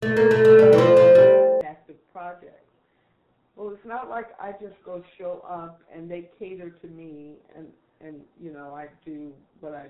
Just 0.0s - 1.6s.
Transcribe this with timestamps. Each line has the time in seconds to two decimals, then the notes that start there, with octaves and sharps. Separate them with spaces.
0.02 A3
0.17 A#3
0.31 A3
0.45 A3
0.59 G3
0.73 E3
0.78 F3
0.97 F3
1.15 G3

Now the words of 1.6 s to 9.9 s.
active projects. Well, it's not like I just go show up and they cater to me and, and you know, I do what I